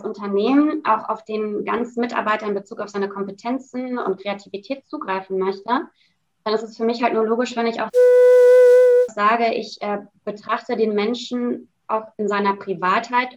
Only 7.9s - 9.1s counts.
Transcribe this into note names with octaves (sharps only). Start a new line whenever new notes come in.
B4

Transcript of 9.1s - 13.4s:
sage, ich äh, betrachte den Menschen auch in seiner Privatheit